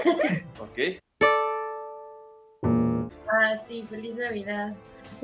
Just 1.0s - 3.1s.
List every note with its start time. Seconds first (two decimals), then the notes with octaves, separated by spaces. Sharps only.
1.21 A4 D5
2.63 E1 A#2